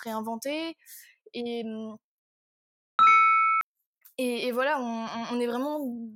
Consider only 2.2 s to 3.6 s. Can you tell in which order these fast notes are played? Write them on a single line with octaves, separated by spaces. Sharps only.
E6 D#7 C#7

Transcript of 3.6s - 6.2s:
et, voilà, on, est vraiment